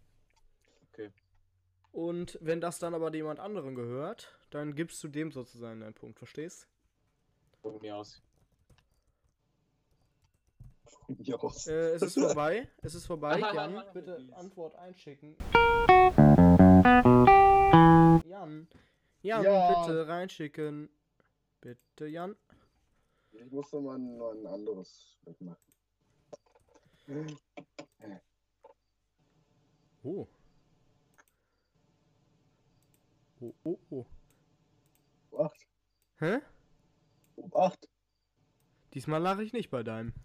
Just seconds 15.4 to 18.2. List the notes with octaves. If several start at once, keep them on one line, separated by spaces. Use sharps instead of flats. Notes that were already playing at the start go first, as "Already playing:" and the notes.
A#4
F#4
D2
F2
F#2
B3
B2
G4
E3